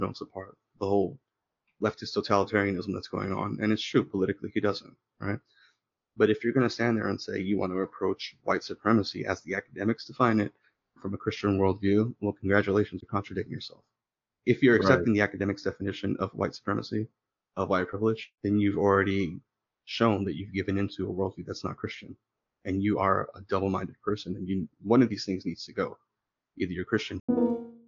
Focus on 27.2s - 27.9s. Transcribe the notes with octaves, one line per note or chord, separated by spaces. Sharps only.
B3
A#3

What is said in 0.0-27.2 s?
I don't support the whole leftist totalitarianism that's going on. And it's true, politically, he doesn't, right? But if you're going to stand there and say you want to approach white supremacy as the academics define it from a Christian worldview, well, congratulations, you're contradicting yourself. If you're Right. accepting the academics definition of white supremacy, of white privilege, then you've already shown that you've given into a worldview that's not Christian. And you are a double-minded person, and you, one of these things needs to go. Either your Christian